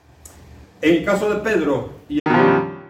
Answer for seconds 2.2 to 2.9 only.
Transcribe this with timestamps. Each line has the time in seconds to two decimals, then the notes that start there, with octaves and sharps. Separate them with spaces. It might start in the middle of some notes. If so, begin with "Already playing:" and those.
2.26 D#3
2.30 B2
2.34 F3
2.38 G3
2.42 F#2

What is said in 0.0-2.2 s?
en el caso de Pedro y